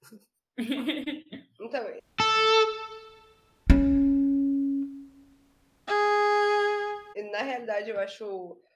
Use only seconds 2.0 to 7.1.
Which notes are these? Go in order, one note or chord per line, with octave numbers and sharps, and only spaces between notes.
A4
C#4
G#4